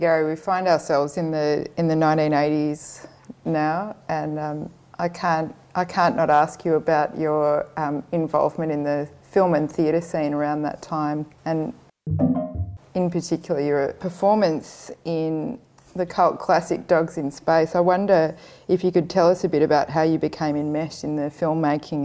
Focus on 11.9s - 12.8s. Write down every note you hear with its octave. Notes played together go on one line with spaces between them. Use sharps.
G2 D#3
E3 F#3 B3 C4 D5 E5
D#5 F5 C6
E2 G2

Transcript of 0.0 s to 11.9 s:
Gary, we find ourselves in the in the 1980s now, and um, I can't I can't not ask you about your um, involvement in the film and theatre scene around that time, and